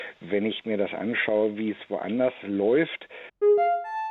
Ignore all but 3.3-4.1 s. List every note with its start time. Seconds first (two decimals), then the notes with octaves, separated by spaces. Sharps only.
3.41 G#4
3.58 F5
3.84 A5